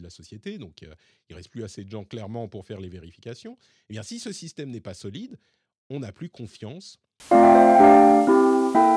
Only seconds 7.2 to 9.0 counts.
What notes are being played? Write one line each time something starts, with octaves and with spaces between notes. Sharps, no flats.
A3 C4 F4 D5 F5
E5 G5
C5 E5
F5
G5
A3 D4 G4 D5 F5
C4 E4 G4
A#3 E4 A4 E5 G5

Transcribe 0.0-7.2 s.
la société, donc il euh, il reste plus assez de gens clairement pour faire les vérifications. Eh bien, si ce système n'est pas solide, on n'a plus confiance